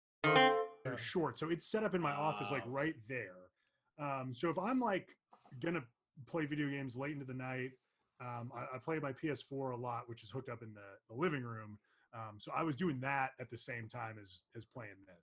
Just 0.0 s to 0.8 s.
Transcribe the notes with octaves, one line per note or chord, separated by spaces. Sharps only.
D#3 A4 C5 F5 C6
C4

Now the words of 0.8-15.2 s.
very short, so it's set up in my office like right there. Um, so if I'm like gonna play video games late into the night, um, I, I play my PS4 a lot, which is hooked up in the, the living room. Um, so I was doing that at the same time as as playing this.